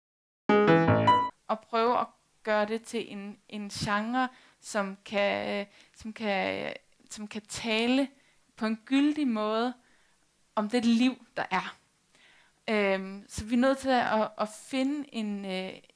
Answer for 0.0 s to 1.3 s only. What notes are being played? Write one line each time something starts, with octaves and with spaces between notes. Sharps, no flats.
G#3
E3
A1
B5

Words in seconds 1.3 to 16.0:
at prøve at gøre det til en, en genre, som kan, som, kan, som kan tale på en gyldig måde om det liv, der er. Øhm, så vi er nødt til at, at finde en, øh,